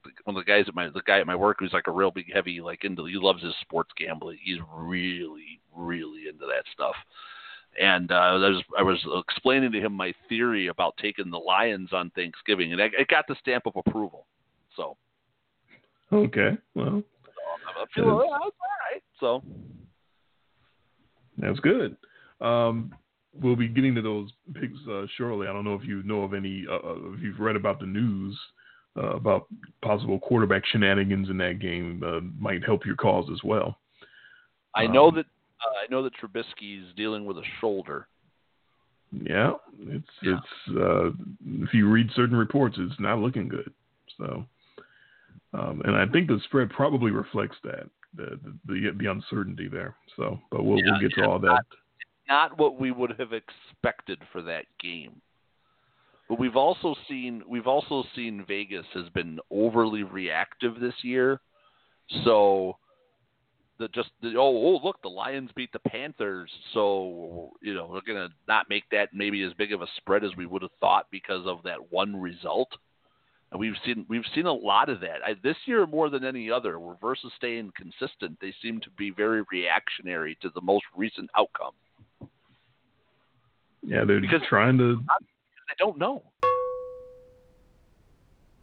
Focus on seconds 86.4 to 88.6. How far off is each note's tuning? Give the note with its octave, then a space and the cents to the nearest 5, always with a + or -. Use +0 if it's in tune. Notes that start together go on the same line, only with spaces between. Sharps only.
B4 +35 C#6 +5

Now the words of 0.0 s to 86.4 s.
one of the guys at my the guy at my work who's like a real big heavy like into he loves his sports gambling. He's really really into that stuff. And uh, I was I was explaining to him my theory about taking the Lions on Thanksgiving, and I, it got the stamp of approval. So okay, well, I'm feeling all right. So that's good. Um, we'll be getting to those picks uh, shortly. I don't know if you know of any, uh, uh, if you've read about the news uh, about possible quarterback shenanigans in that game. Uh, might help your cause as well. I know um, that uh, I know that Trubisky's dealing with a shoulder. Yeah, it's yeah. it's if you read certain reports, it's not looking good. So, um, and I think the spread probably reflects that the the, the uncertainty there. So, but we'll yeah, we'll get to all that. Not, not what we would have expected for that game. But we've also seen we've also seen Vegas has been overly reactive this year. So the just the, oh oh look the Lions beat the Panthers, so you know we're gonna not make that maybe as big of a spread as we would have thought because of that one result. And we've seen we've seen a lot of that I, this year more than any other. Where versus staying consistent, they seem to be very reactionary to the most recent outcome. Yeah, they're because trying to. They don't know.